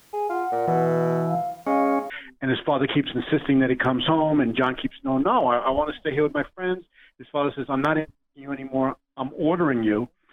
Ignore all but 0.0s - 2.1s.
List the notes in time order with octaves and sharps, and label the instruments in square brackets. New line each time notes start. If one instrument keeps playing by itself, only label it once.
[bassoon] G#4
[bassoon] F4 [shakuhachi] F#5
[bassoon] A#2
[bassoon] B2 [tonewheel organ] E3
[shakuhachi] F5
[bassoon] G#3 [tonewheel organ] C#4 [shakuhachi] F5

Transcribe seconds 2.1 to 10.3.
And his father keeps insisting that he comes home, and John keeps, "No, no, I, I want to stay here with my friends." His father says, "I'm not asking you anymore. I'm ordering you."